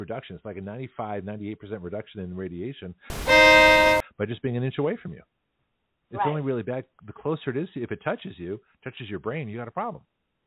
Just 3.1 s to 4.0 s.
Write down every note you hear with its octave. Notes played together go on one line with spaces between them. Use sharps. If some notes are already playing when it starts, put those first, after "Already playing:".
D#4 C5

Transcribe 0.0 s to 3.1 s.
reduction. It's like a 95, 98% reduction in radiation